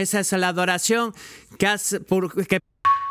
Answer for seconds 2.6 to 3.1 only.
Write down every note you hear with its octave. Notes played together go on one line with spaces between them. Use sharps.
C#6